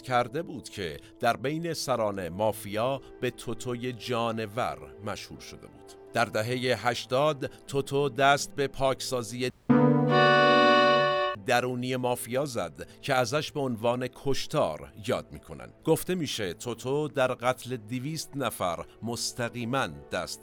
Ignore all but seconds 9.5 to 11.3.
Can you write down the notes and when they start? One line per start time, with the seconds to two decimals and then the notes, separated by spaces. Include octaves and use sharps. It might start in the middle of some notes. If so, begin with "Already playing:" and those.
9.69 D3 A#3 B3
10.11 F#4 D5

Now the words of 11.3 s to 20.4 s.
درونی مافیا زد که ازش به عنوان کشتار یاد می‌کنن. گفته میشه توتو در قتل دیویست نفر مستقیما دست